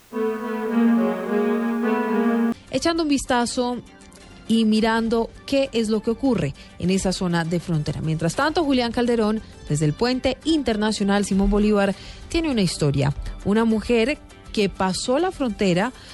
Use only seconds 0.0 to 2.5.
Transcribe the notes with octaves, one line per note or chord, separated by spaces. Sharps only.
A3 B3
A3 B3
G#3 A#3
F#3 G#3
G#3 A#3
A3 B3
G#3 A#3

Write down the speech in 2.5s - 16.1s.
echando un vistazo y mirando qué es lo que ocurre en esa zona de frontera. Mientras tanto, Julián Calderón, desde el puente internacional Simón Bolívar, tiene una historia. Una mujer que pasó la frontera